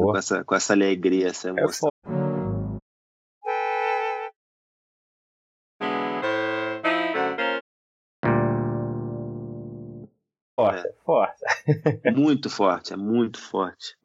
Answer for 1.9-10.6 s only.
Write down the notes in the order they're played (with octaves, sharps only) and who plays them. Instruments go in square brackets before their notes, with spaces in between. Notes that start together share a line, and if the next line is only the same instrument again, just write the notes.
[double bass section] D3 D#3 F#3 A#3
G#1
[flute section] A4 B4 G5 G#5
[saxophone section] D3 E3 F#3 G#3 B3
A2 C5
F3 D#4 E4
F#2 D3 A3 C5 F#5
A#3 C#4 F4 A#4 C5
[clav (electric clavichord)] D2 A#2 G3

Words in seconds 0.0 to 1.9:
Com essa, com essa alegria, essa É emoção.